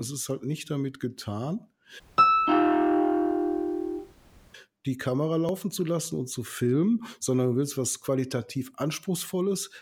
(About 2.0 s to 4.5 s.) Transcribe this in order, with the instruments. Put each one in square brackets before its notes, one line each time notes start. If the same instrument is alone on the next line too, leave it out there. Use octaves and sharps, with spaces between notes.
[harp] E6
[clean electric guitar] D#4 F4 G4